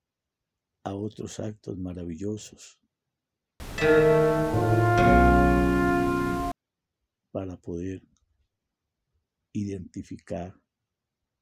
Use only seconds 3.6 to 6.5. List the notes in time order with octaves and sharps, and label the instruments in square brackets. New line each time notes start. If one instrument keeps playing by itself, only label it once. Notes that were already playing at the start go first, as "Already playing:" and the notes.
[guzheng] D#3 E5 [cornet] A3 [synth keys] A5
[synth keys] A2 [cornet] F4
[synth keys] B1 [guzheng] C#3